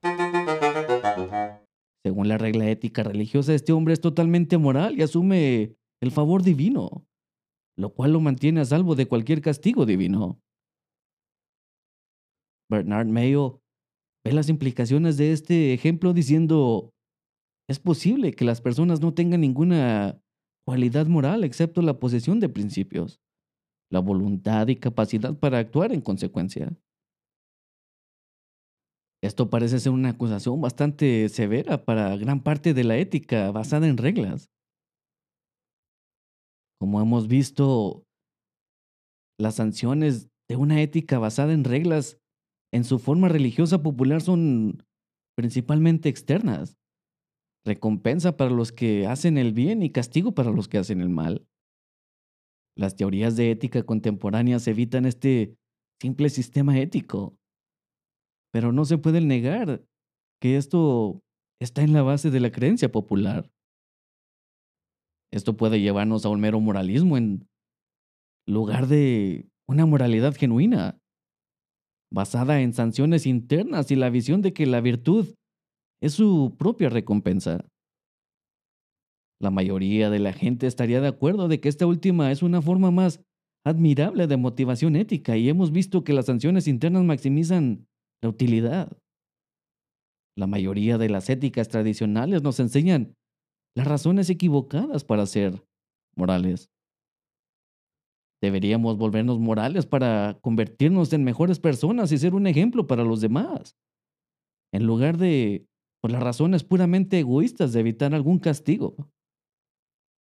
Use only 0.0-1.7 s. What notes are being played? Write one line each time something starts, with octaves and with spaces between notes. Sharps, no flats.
F3
F3
F3
D#3
D3
D#3
B2
G#2
F#2
G#2